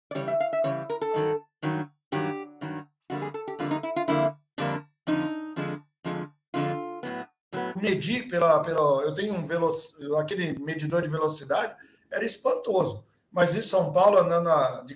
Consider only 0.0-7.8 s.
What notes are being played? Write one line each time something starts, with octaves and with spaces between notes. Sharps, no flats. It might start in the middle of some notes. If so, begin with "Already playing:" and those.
D5
C#3 E3 G3 C#5
E5
F5
E5
C#3 E3 G3 C#5
A#4
A4
G2 D#3 F#3
G2 D#3 F#3
G2 D#3 F#3 G4
G2 D#3 F#3
F2 D3 G3 A#3 F#4
G#4
A4
G4
F2 D3 G3 A#3 F4
D#4
E4
F4
F2 D3 G3 A#3 E4
F2 D3 G3 A#3 D4
F2 D3 F3 D#4
F2 D3 F3 G#3
F2 D3 F3 G#3
F2 D3 F3 G#3 F4
A2 F#3 B3
A2 F#3 B3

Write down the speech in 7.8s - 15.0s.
medi pela, pela. Eu tenho um veloc, aquele medidor de velocidade, era espantoso. Mas em São Paulo, andando na- de